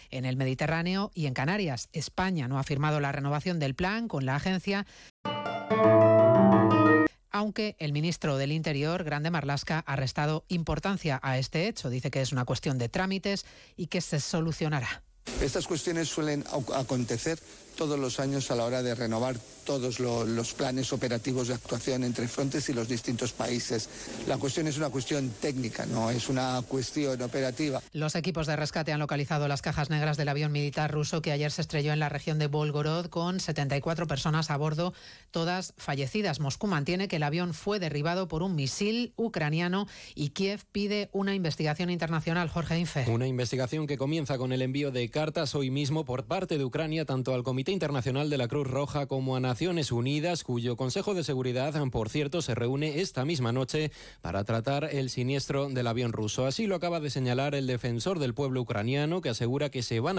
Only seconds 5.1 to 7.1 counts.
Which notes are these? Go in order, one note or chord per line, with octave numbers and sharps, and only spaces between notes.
D4
F5
A3
A2
E5
B2
G2
A2
D#4
A#4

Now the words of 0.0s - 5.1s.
en el Mediterráneo y en Canarias. España no ha firmado la renovación del plan con la agencia